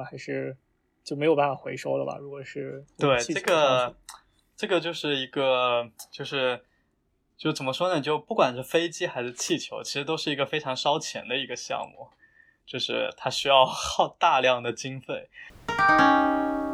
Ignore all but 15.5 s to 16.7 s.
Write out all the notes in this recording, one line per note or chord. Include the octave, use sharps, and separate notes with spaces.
A#4
G4
D#4
C#4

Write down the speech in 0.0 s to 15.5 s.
还是就没有办法回收了吧？如果是对这个这个就是一个就是。就怎么说呢？就不管是飞机还是气球，其实都是一个非常烧钱的一个项目，就是它需要 耗大量的经费。